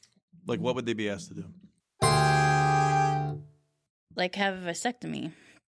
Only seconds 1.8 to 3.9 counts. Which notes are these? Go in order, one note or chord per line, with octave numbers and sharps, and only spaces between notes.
D2 G4 G#4 G5 C6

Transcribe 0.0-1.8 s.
Like what would they be asked to do?